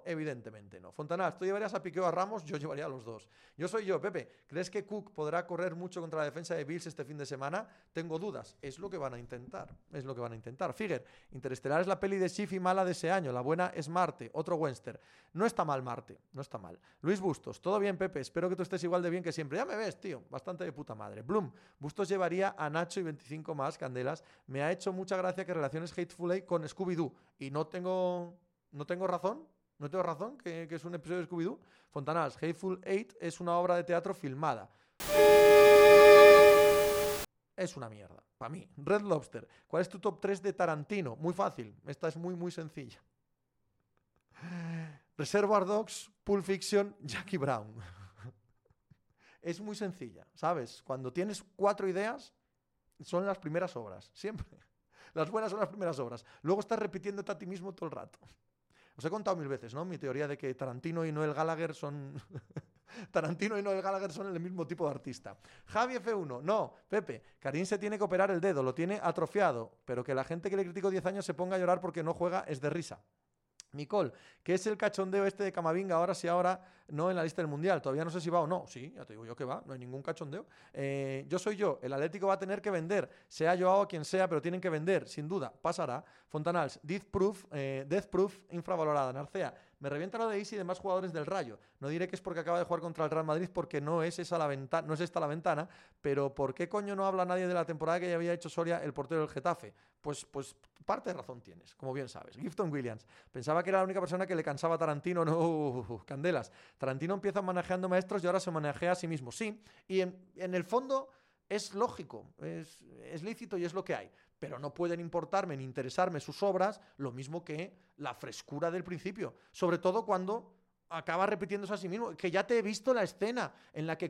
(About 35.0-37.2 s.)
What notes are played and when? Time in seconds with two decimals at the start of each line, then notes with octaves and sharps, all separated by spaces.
35.11 G#4 D5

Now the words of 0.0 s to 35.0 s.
Evidentemente no. Fontanal, ¿tú llevarías a Piqueo a Ramos? Yo llevaría a los dos. Yo soy yo, Pepe. ¿Crees que Cook podrá correr mucho contra la defensa de Bills este fin de semana? Tengo dudas. Es lo que van a intentar. Es lo que van a intentar. Figuer, Interestelar es la peli de Shifi mala de ese año. La buena es Marte. Otro Western. No está mal Marte. No está mal. Luis Bustos, todo bien, Pepe. Espero que tú estés igual de bien que siempre. Ya me ves, tío. Bastante de puta madre. Bloom, Bustos llevaría a Nacho y 25 más, Candelas. Me ha hecho mucha gracia que relaciones Hateful Eight con Scooby-Doo. Y no tengo, no tengo razón. No tengo razón que, es un episodio de Scooby-Doo. Fontanals, Hateful Eight es una obra de teatro filmada.